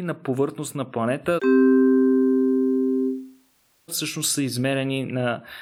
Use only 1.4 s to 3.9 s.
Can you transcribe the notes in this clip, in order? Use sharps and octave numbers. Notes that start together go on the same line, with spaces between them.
C4 G4